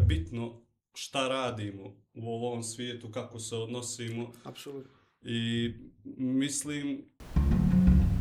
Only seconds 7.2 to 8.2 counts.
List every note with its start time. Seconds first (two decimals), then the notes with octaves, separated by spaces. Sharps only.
7.36 C#2 D3
7.51 D2 F#3
7.70 C3 F#3
7.87 C#2 A#3
7.99 G2 E3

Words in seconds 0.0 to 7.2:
bitno šta radimo u ovom svijetu, kako se odnosimo. Apsolutno. I mislim,